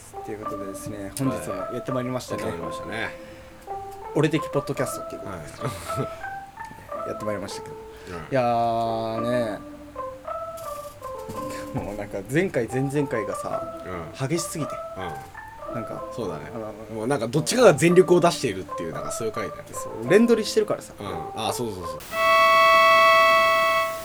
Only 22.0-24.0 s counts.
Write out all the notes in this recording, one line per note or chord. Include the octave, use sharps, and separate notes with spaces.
E5 C#6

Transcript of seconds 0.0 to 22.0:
ということでですね本日もやってまいりましたね、わかりましたね。俺的ポッドキャストっていうことはい。でやってまいりましたけど。うんいやーねもうなんか前回前々回がさうん。激しすぎて。うん。なんかそうだね。もうなんかどっちかが全力を出しているっていうなんかそういう回だね。連取りしてるからさ。うん。あそうそうそう。